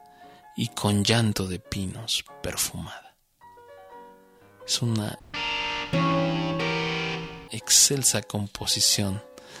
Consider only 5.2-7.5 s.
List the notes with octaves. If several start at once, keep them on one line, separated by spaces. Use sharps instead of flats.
D4 A#4
G2 E3 C#4
B3 G4 A#4